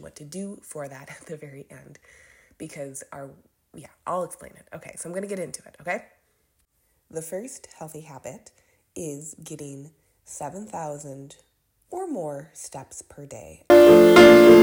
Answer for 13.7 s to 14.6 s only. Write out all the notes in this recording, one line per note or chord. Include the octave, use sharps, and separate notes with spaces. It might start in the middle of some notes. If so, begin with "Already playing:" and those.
Already playing: D4 F4
F3 A3
A#2 D4 F4
F3 A3